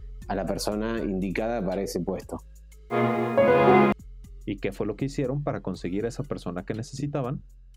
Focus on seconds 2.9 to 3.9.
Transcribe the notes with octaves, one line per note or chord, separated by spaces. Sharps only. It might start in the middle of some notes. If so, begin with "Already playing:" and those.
Already playing: B2 A#3 F4 G#4
C#3 G#3 B3 F4 G#4 C#5
B4
B4
F#4